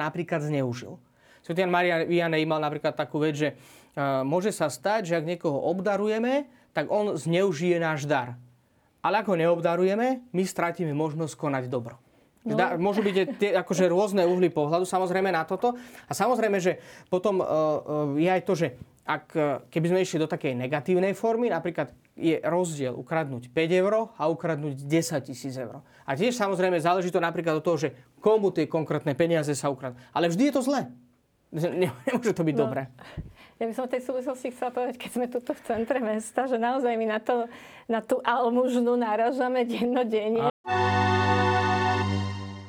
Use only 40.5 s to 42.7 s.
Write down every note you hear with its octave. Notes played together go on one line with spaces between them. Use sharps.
G2 B3 F#4 A5 A#5 C6